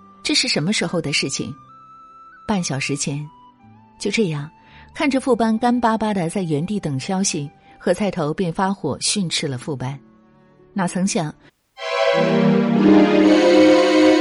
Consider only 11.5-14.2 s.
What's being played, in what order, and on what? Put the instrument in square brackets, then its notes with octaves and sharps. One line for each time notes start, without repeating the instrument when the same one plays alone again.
[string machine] B4 C#5 E5 G5 C6
E3 G3 A#3
G3 D4 D#4 F4 G#4
D#4 F4 F#4 C5 B5 C#7